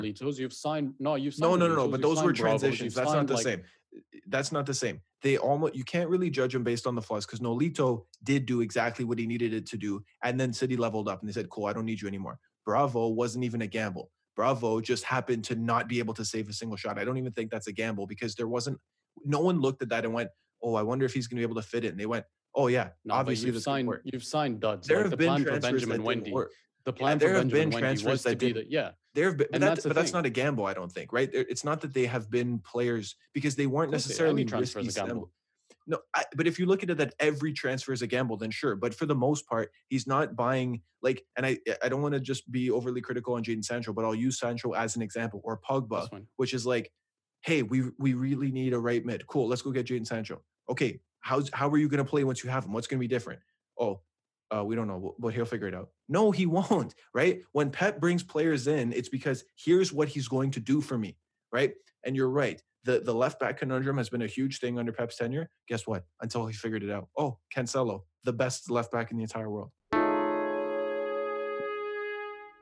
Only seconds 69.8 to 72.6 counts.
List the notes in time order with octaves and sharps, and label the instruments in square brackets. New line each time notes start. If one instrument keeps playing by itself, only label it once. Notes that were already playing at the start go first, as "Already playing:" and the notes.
[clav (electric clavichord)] A3 [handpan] D#4 F4 [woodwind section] G#4 [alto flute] C#5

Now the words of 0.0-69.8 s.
You've signed no you've No, signed no, no, no. Nolitos, But those were signed Bravos, transitions. you've That's not the like- same. That's not the same. They almost you can't really judge him based on the flaws because Nolito did do exactly what he needed it to do, and then City leveled up and they said, "Cool, I don't need you anymore." Bravo wasn't even a gamble. Bravo just happened to not be able to save a single shot. I don't even think that's a gamble because there wasn't. No one looked at that and went, "Oh, I wonder if he's going to be able to fit it." And they went, "Oh yeah, no, obviously you've signed work." you've signed duds There like have the been plan for transfers benjamin that didn't Mendy work. the plan there for have benjamin been Mendy transfers was to that be the yeah There have been, but, that- that's but that's not a gamble, I don't think, right? It's not that they have been players because they weren't they- necessarily is risky. a gamble. gamble. No, I, but if you look at it that every transfer is a gamble, then sure. But for the most part, he's not buying like. And I, I don't want to just be overly critical on Jaden Sancho, but I'll use Sancho as an example or Pogba, which is like, hey, we we really need a right mid. Cool, let's go get Jaden Sancho. Okay, how's how are you going to play once you have him? What's going to be different? Oh, uh, we don't know, but he'll figure it out. No, he won't. Right? When Pep brings players in, it's because here's what he's going to do for me. Right? And you're right. The the left back conundrum has been a huge thing under Pep's tenure. Guess what? Until he figured it out. Oh, Cancelo, the best left back in the entire world.